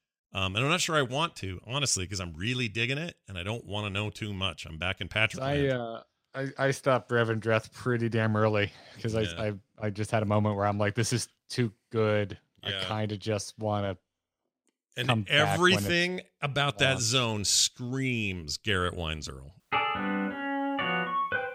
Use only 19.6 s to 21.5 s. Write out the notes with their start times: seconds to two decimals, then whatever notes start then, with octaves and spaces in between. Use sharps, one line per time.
19.73 G#4 A4 D5
19.95 G3 B3 C4 D4
20.31 C#4
20.79 F3 B3 F#4 C#5 D5
21.07 C#6
21.32 B4 C5 G5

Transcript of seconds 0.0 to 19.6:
Um, and I'm not sure I want to, honestly, because I'm really digging it, and I don't want to know too much. I'm back in Patrick. I land. uh I, I stopped Revendreth pretty damn early because Yeah. I, I I just had a moment where I'm like, this is too good. Yeah. I kind of just want to. And come back when everything about that launched. zone screams Garrett Weinzierl.